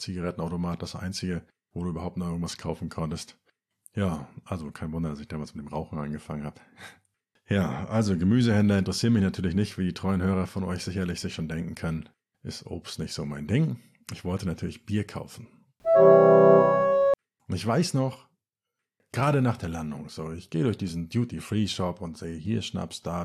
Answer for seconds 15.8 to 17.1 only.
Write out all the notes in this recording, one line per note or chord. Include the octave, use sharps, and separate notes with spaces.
E5
C3 E3 G3 C#5